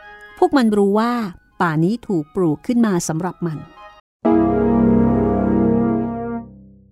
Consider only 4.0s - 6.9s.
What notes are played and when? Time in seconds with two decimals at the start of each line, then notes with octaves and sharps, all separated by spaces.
4.25 C2 G2 C3 A#3 E4 G#4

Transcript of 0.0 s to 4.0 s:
พวกมันรู้ว่าป่านี้ถูกปลูกขึ้นมาสำหรับมัน